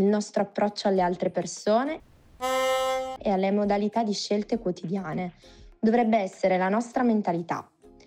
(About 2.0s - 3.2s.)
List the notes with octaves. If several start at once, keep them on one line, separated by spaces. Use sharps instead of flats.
C4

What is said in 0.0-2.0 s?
nostro approccio alle altre persone